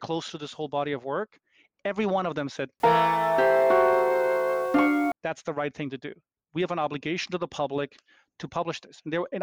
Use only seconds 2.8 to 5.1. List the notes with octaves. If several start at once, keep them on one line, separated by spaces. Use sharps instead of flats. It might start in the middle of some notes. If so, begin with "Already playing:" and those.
E3 A3 A#4 F5 A#5
G4 C5
F#4
D4 F5 C#6